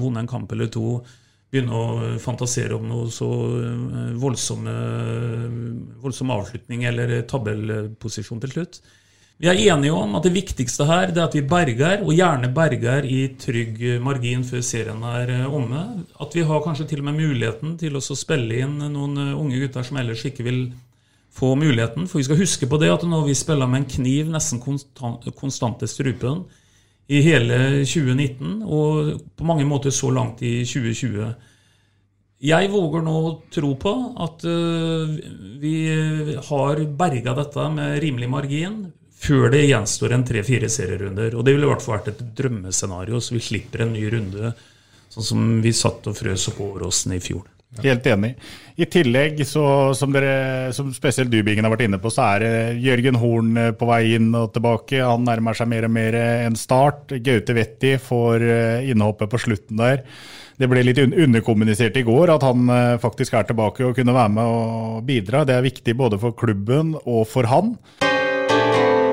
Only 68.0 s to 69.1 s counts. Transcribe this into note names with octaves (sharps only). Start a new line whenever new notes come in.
C#4 G4 C5 D#5
A#2 A3 D4 G4 G#5
B3 C4 F#4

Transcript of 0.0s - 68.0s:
vunnet en kamp eller to, begynne å fantasere om noe så øh, voldsomme, voldsom avslutning eller tabellposisjon til slutt. Vi er enige om at det viktigste her det er at vi berger, og gjerne berger i trygg margin før serien er øh, omme. At vi har kanskje til og med muligheten til å spille inn noen øh, unge gutter som ellers ikke vil få muligheten. For vi skal huske på det at nå har vi spiller med en kniv nesten konstant, til strupen i hele 2019, og på mange måter så langt i 2020. Jeg våger nå tro på at øh, vi har berga dette med rimelig margin før det gjenstår en tre-fire serierunder. Og det ville i hvert fall vært et drømmescenario, så vi slipper en ny runde, sånn som vi satt og frøs opp over Åsen i fjor. Helt enig. I tillegg, så, som, dere, som spesielt du, Bingen, har vært inne på, så er Jørgen Horn eh, på vei inn og tilbake. Han nærmer seg mer og mer en start. Gaute Wetti får eh, innhoppet på slutten der. Det ble litt underkommunisert i går at han eh, faktisk er tilbake og kunne være med og bidra. Det er viktig både for klubben og for han.